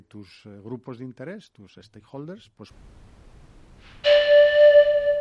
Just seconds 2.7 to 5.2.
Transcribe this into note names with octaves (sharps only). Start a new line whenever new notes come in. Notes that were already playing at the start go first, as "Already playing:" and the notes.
D5